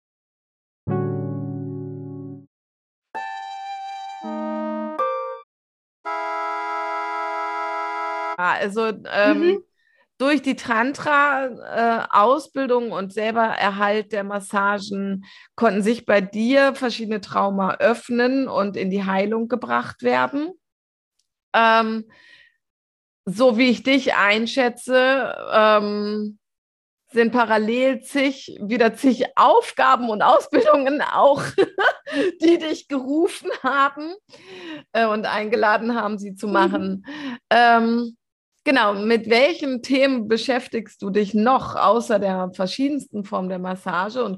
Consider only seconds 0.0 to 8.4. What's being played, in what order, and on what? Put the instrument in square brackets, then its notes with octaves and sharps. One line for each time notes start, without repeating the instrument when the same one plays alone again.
[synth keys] A2 D3 G3 C#4 F#4
[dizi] G5 [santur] A5
[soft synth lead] A3 [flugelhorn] D#4
[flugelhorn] A#4 [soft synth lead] C5 [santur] D6
[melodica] E4 G#4 E5 F5